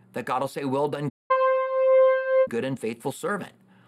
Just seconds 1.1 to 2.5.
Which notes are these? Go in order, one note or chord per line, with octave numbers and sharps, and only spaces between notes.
C5